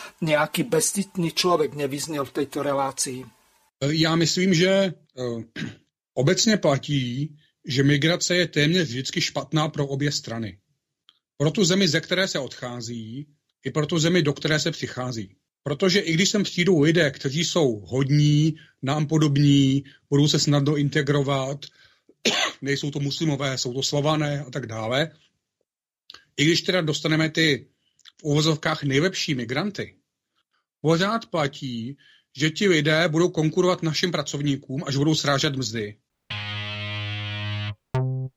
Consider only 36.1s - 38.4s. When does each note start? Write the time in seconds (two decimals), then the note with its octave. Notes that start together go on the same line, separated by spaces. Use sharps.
36.31 G#2 G#3
37.94 C3